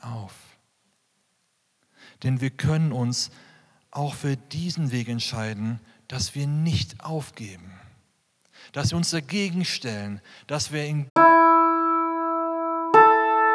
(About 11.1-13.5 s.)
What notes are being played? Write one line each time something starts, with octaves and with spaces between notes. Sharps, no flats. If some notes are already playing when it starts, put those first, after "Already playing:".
E4
A4